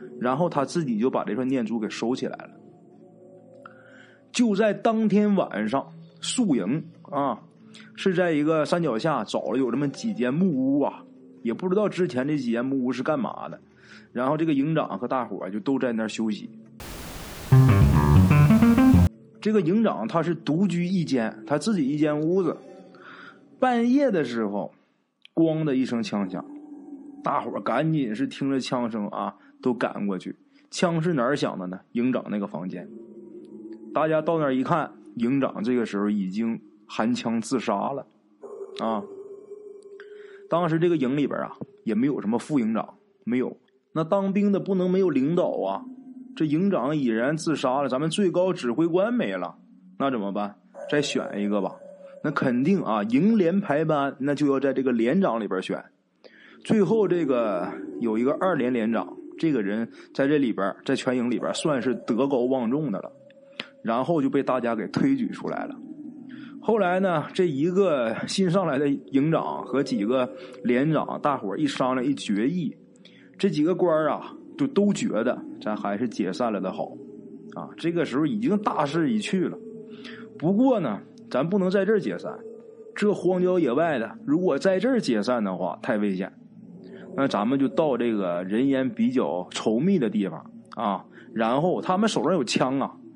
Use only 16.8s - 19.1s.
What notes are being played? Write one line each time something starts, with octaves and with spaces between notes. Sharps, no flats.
C3
G2
C#2
D2
F#2
D3
A3
A#3
C4
F2